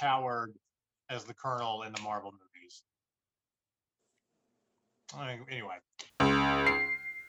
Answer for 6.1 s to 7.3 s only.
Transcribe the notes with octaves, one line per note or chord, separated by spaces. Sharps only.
C#2
C7